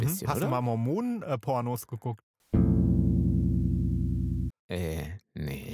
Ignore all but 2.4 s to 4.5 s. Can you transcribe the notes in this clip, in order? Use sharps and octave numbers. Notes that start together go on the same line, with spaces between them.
B1 F2 A2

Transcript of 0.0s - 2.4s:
bisschen, Hast oder? du mal Mormonen-Pornos geguckt?